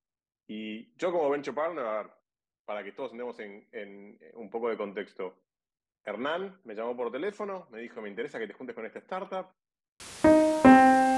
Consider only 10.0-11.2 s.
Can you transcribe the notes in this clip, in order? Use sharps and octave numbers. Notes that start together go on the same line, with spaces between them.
D#4
C4